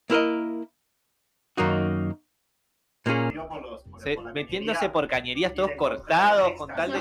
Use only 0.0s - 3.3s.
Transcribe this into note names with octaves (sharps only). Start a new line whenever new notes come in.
A#3 E4 A#4 D#5
F#2 D#3 A#3 D#4 F#4
A#2 A#3 C#4 G#4